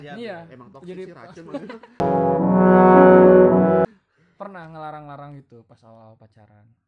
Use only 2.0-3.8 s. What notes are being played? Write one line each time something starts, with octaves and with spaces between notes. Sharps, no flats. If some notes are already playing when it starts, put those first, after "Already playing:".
Already playing: F#2 C#3 E3
E2 B2 F#3
C#4 E4
D4 F#4
F#2 E3 C#4 E4